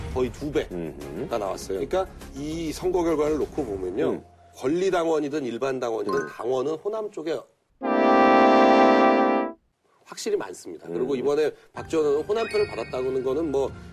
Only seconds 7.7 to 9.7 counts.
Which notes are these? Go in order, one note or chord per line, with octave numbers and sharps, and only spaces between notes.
A3 A#3 C4 D4 E4 G4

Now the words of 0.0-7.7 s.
거의 두 배가 나왔어요. 그러니까 이 선거 결과를 놓고 보면요. 권리당원이든 일반 당원이든 당원은 호남 쪽에